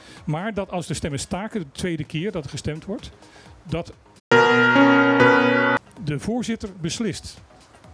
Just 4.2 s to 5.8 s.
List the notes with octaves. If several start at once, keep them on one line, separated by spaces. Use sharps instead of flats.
B2 A#4
C#4
B2 B4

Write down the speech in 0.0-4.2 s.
maar dat als de stemmen staken, de tweede keer dat er gestemd wordt, dat